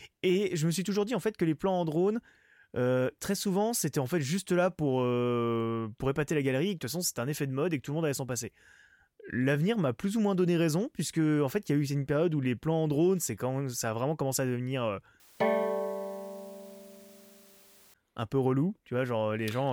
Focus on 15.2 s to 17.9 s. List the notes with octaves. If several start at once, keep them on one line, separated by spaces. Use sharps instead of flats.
G3 A3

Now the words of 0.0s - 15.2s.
Et je me suis toujours dit, en fait, que les plans en drone, euh, très souvent, c'était en fait juste là pour, euh, pour épater la galerie et que de toute façon, c'était un effet de mode et que tout le monde allait s'en passer l'avenir m'a plus ou moins donné raison, puisque en fait, il y a eu une période où les plans en drone, c'est quand ça a vraiment commencé à devenir euh,